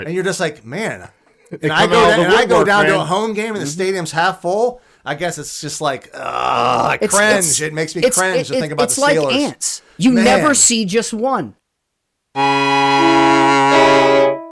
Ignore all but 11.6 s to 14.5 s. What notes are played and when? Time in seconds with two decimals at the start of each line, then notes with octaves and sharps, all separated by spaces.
12.37 C#3 G#5 B5
12.98 E4
13.71 E4 G4 G#4 C#5 D#5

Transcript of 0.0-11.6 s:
And you're just like, man. And I go down, and I go woodwork, down to a home game and the mm-hmm. stadium's half full. I guess it's just like, ugh, I It's- cringe. it's- it makes me it's- cringe to it- think about it's the like ants. You Man. never see just one.